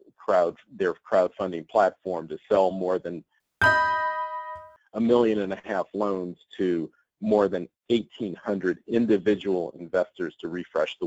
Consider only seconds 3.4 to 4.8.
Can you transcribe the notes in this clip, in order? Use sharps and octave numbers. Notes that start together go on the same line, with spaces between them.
D#5 B5 G6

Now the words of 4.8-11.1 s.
a million and a half loans to more than 1,800 individual investors to refresh the